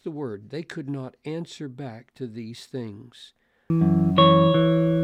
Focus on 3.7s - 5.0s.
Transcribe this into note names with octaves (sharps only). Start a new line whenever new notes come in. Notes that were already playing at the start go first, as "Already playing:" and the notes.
Already playing: E3
F#2
E3 C#5
E3